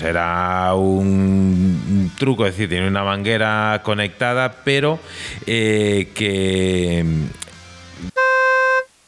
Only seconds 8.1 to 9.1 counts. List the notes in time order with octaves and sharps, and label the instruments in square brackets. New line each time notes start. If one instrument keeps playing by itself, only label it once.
[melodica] C5